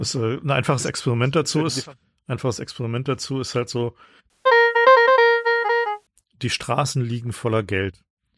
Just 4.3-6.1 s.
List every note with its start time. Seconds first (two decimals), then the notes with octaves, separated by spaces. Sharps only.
4.46 C5
4.51 A#4
4.75 A#4
4.86 C5
4.96 A#4
5.07 C5
5.18 A#4
5.46 A#4
5.64 G#4
5.69 A#4
5.86 G#4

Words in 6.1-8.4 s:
die Straßen liegen voller Geld.